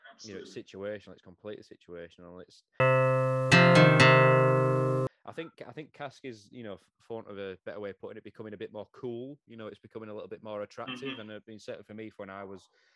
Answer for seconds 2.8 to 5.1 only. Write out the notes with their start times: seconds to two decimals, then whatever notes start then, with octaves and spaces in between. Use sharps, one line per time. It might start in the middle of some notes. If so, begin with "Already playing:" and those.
Already playing: C3
3.52 C3 F3
3.75 D#3
4.00 C3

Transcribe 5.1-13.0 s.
i think i think cask is you know for want of a better way of putting it becoming a bit more cool you know it's becoming a little bit more attractive Mhm. and it's been certainly for me for when i was